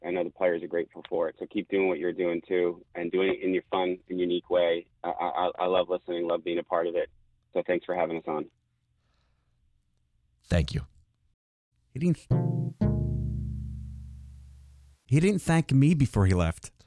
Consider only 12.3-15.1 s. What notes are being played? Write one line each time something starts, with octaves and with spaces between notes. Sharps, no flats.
B2 D3 D#3 F3
C#2 A#2 D3 G#3